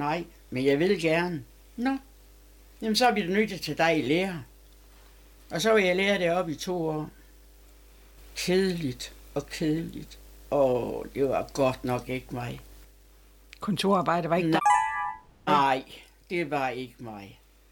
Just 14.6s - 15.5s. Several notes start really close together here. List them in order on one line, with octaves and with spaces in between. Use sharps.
D6 G#5 B5 A5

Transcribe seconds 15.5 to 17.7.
Nej, det var ikke mig.